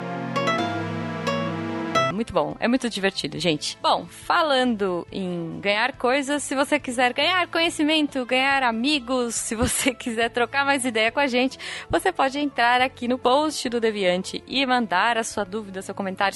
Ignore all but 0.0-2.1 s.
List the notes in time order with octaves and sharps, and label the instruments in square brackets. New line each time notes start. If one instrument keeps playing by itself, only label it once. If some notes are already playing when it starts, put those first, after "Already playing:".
Already playing: [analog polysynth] C3 F3 A#3 C#4 F4
[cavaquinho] C#5
E5
[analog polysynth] G#2 E3 A#3 E4 [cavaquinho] F5
[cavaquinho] C#5
[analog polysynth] C3 [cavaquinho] E5